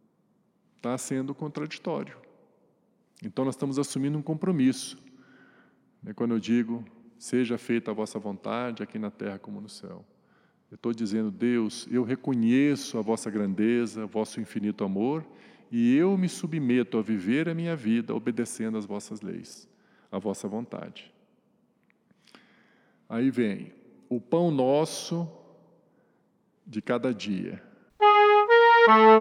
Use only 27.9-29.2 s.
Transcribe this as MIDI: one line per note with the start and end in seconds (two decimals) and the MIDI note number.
28.02 28.40 68
28.49 28.87 70
28.87 29.15 57